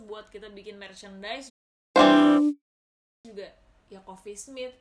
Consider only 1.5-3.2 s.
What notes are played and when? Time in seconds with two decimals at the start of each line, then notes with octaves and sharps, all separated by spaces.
1.96 E3 G3 C4 D4 F#4 C5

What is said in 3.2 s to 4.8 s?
juga ya coffee smith